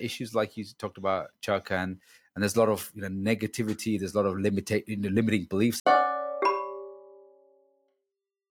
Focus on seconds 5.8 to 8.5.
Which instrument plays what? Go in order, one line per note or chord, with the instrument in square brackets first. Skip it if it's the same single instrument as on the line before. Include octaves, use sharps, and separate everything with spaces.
[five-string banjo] C#4 D5 F#5
[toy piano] G4 B5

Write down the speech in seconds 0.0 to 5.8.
issues like you talked about, Chuck, and, and there's a lot of, you know, negativity. There's a lot of limita- limiting beliefs